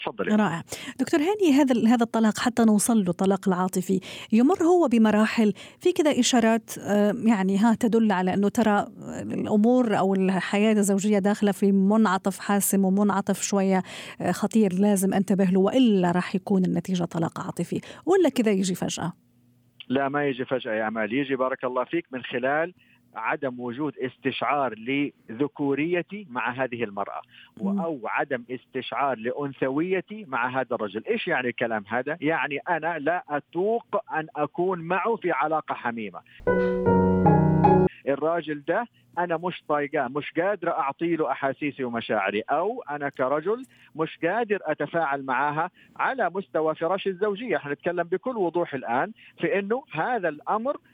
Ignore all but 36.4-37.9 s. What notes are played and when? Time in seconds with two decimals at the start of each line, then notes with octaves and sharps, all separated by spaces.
36.47 F#3 B4
36.86 F#2 A#4
37.25 D#3 G#5
37.64 F#3 G#5